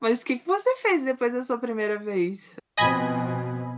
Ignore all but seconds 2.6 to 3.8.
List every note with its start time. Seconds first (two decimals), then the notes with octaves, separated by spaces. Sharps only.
2.77 B2 F3 C4 D#5 G#5 B5